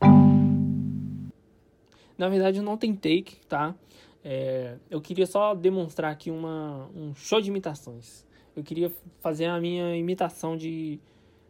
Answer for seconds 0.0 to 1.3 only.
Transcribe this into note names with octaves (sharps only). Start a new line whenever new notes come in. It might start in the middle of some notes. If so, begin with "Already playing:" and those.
G2 D3 G3 G#3 B3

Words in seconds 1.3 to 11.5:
Na verdade, não tem take, tá? É, eu queria só demonstrar aqui uma, um show de imitações eu queria fazer a minha imitação de,